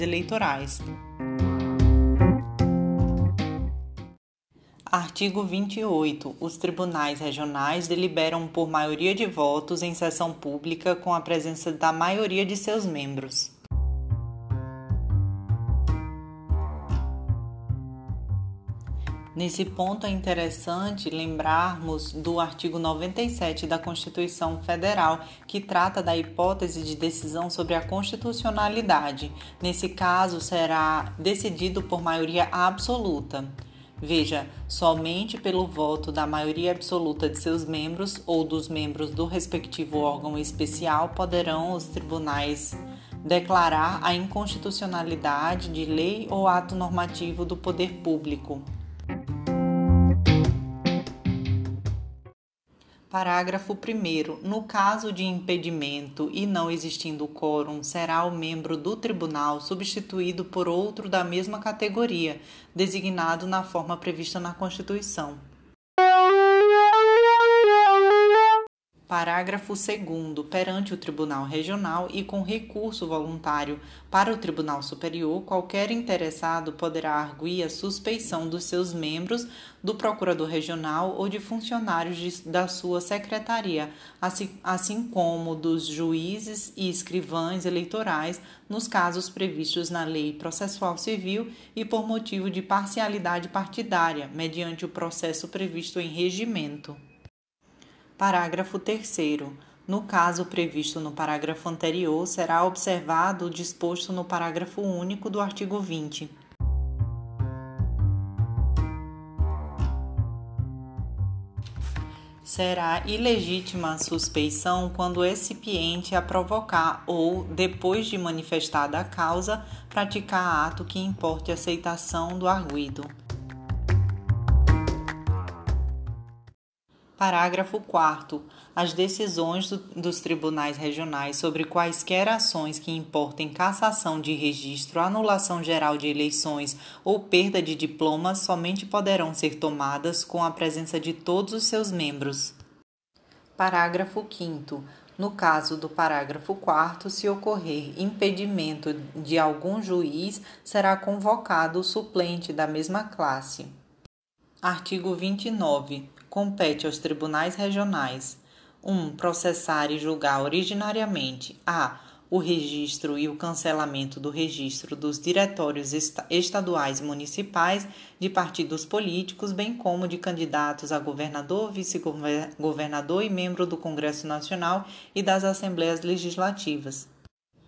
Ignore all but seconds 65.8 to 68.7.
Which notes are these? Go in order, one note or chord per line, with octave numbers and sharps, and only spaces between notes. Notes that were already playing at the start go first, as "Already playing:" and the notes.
F#4
G4
G#4
A4
A#4
A#4
G#4
G4
G#4
A4